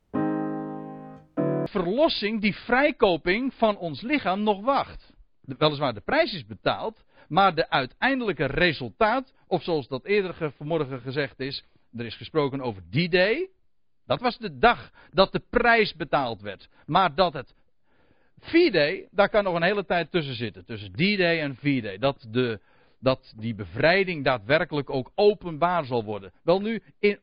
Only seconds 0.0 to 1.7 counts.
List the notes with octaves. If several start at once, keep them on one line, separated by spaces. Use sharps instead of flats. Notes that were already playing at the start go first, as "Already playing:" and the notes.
D#3 G#3 C4 D#4
D3 F#3 B3 E4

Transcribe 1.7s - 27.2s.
verlossing, die vrijkoping van ons lichaam nog wacht. Weliswaar de prijs is betaald, maar de uiteindelijke resultaat, of zoals dat eerder vanmorgen gezegd is, er is gesproken over die day. Dat was de dag dat de prijs betaald werd. Maar dat het V-Day, daar kan nog een hele tijd tussen zitten. Tussen die day en V-Day. Dat, de, dat die bevrijding daadwerkelijk ook openbaar zal worden. Wel nu, in